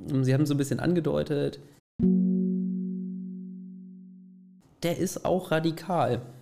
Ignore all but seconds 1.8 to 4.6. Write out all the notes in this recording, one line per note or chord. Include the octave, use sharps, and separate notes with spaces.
F#3 A#3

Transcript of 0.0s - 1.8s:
Sie haben so ein bisschen angedeutet,